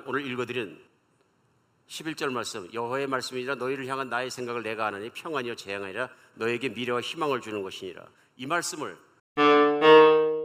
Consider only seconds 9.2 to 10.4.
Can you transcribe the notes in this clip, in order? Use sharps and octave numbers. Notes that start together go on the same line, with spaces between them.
D3
D#3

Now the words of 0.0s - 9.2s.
오늘 읽어드린 11절 말씀 여호와의 말씀이니라 너희를 향한 나의 생각을 내가 하나니 평안이요 재앙이라 너에게 미래와 희망을 주는 것이니라 이 말씀을